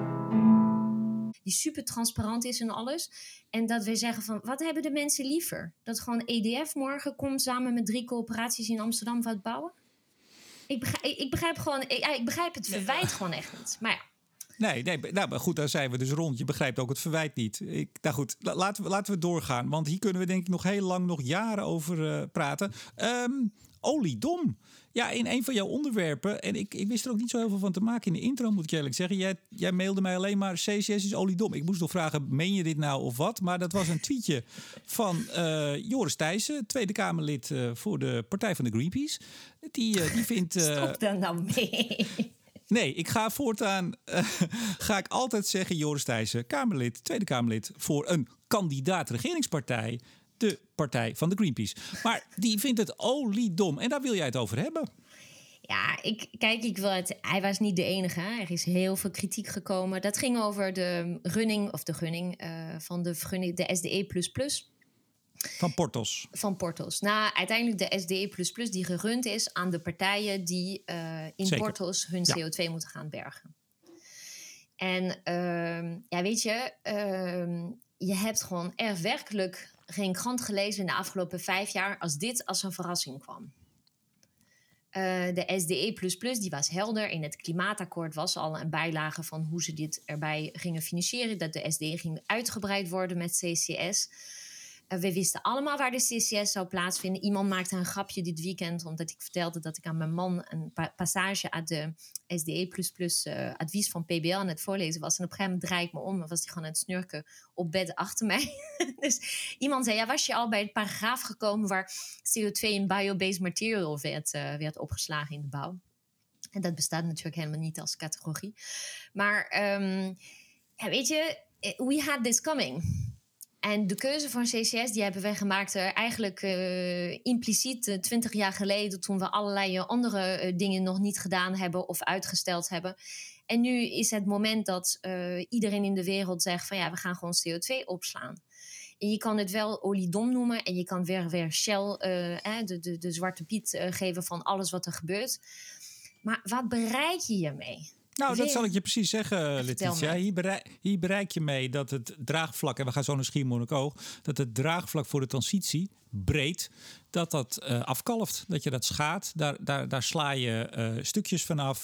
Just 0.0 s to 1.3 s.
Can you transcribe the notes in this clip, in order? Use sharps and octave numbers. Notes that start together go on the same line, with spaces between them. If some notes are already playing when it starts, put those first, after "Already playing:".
Already playing: C3 E3 G#3 E4 G#4
A2 E3 A3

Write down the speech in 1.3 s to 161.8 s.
Die super transparant is en alles. En dat we zeggen van, wat hebben de mensen liever? Dat gewoon EDF morgen komt samen met drie coöperaties in Amsterdam wat bouwen? ik begrijp, ik begrijp gewoon, ik, ik begrijp het verwijt gewoon echt niet. Maar ja. Nee, nee, nou, maar goed, daar zijn we dus rond. Je begrijpt ook het verwijt niet. Ik, nou goed, laten we, laten we doorgaan. Want hier kunnen we denk ik nog heel lang, nog jaren over uh, praten. Um, oliedom. Ja, in een van jouw onderwerpen, en ik, ik wist er ook niet zo heel veel van te maken in de intro, moet ik eerlijk zeggen. Jij, jij mailde mij alleen maar CCS is oliedom. Ik moest nog vragen, meen je dit nou of wat? Maar dat was een tweetje van uh, Joris Thijssen, Tweede Kamerlid uh, voor de Partij van de Greenpeace. Die, die vindt... Stop dan nou mee. Nee, ik ga voortaan ga ik altijd zeggen Joris Thijssen, Kamerlid, Tweede Kamerlid voor een kandidaat regeringspartij de partij van de Greenpeace. Maar die vindt het oliedom en daar wil jij het over hebben. Ja, ik, kijk, ik wil het. Hij was niet de enige. Er is heel veel kritiek gekomen. Dat ging over de running, of de gunning uh, van de, de SDE. Van Portos. Van Portos. Nou, uiteindelijk de SDE die gerund is aan de partijen die uh, in Zeker. Portos hun CO2 moeten gaan bergen. En uh, ja, weet je, ehm, je hebt gewoon er werkelijk geen krant gelezen in de afgelopen vijf jaar als dit als een verrassing kwam. Uh, de SDE die was helder. In het klimaatakkoord was al een bijlage van hoe ze dit erbij gingen financieren. Dat de SDE ging uitgebreid worden met CCS. Eh, we wisten allemaal waar de CCS zou plaatsvinden. Iemand maakte een grapje dit weekend, omdat ik vertelde dat ik aan mijn man een passage uit de SDE uh, advies van PBL aan het voorlezen was. En op een gegeven moment draai ik me om en was hij gewoon aan het snurken op bed achter mij. dus iemand zei: Ja, was je al bij het paragraaf gekomen waar CO2 in biobased material werd, uh, werd opgeslagen in de bouw? En dat bestaat natuurlijk helemaal niet als categorie. Maar um, ja, weet je, we had this coming. En de keuze van CCS die hebben wij gemaakt uh, eigenlijk uh, impliciet uh, twintig jaar geleden, toen we allerlei andere dingen nog niet gedaan hebben of uitgesteld hebben. En nu is het moment dat iedereen in de wereld zegt van ja, we gaan gewoon CO2 opslaan. En je kan het wel oliedom noemen en je kan weer, weer Shell, de, de, de zwarte piet geven van alles wat er gebeurt. Maar wat bereik je hiermee? Nou, dat zal ik je precies zeggen, Letitia. Hier bereik, hier bereik, je mee dat het draagvlak, en we gaan zo naar Schiermonnikoog, dat het draagvlak voor de transitie breed, dat dat uh, afkalft. Dat je dat schaadt. Daar, daar, daar sla je uh, stukjes vanaf.